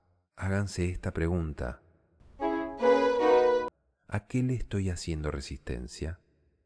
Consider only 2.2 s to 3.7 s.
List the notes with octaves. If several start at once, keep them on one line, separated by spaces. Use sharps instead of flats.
C#4 E4 G#4
A#3 C#4 G#4 B4
A#3 D#4 F#4 B4